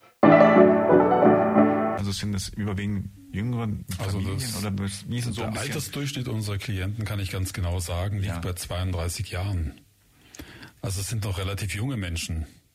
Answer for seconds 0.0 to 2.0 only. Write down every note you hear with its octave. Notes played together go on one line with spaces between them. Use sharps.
A1 A2 E3 D4 D5
E5
D5
F#2 F#3 A3 D4
E2 B2 F#3 D4 B4
A4
F#5
A1 A2 F#3 D4 D5
A2 A3 D4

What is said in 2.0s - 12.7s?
Also sind es überwiegend jüngere Familien also das, oder wie ist so Der Altersdurchschnitt unserer Klienten, kann ich ganz genau sagen, liegt ja. bei 32 Jahren. Also es sind noch relativ junge Menschen.